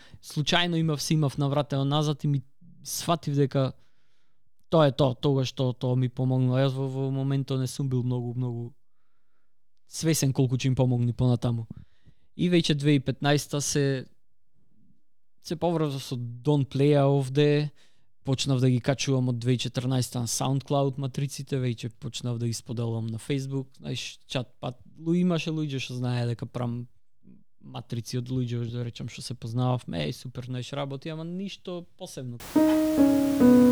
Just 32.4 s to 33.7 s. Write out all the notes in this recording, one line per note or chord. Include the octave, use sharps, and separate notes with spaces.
D#4
C#4
B3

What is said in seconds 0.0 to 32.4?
Случајно имав се имав навратено назад и ми сватив дека тоа е тоа, тоа што тоа ми помогна. Јас во, во моментот не сум бил многу многу свесен колку ќе им помогни понатаму. И веќе 2015 се се поврзав со Don't Play овде, почнав да ги качувам од 2014 на SoundCloud матриците, веќе почнав да ги споделувам на Facebook, знаеш, чат пат, лу имаше луѓе што знае дека прам матрици од луѓе, да речам што се познававме, еј супер, знаеш, работи, ама ништо посебно,